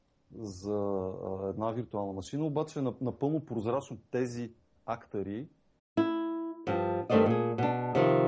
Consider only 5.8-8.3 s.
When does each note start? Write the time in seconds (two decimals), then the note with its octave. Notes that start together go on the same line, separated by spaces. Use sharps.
5.97 E4
6.67 G2 F3
7.10 G2 D#3 A3 C5 D5 D#5
7.26 A#2 G#4
7.58 B2 D4
7.95 C3 D#3 F3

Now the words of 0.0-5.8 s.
за а, една виртуална машина, обаче напълно прозрачно тези актери